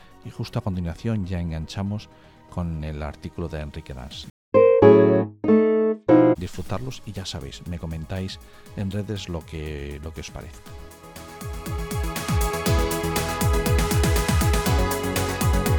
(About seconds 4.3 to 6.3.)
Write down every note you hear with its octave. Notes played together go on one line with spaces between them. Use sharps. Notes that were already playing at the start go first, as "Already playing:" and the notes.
A#4 C5
A2 F#3 C#4 E4 G#4
A3 D#4
B2 F3 D#4 E4